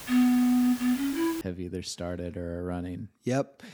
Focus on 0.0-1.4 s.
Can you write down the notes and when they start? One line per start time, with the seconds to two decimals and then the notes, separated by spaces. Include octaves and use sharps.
0.08 B3
0.79 B3
0.97 C#4
1.14 E4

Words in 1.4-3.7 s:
have either started or are running. Yep.